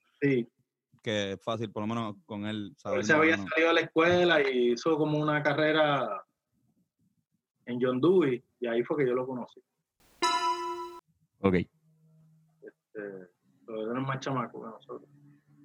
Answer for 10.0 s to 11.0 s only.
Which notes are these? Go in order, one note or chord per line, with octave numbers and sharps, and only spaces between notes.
F4 B5 E6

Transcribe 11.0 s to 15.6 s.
Ok. Eh, pero era más chamaco que nosotros.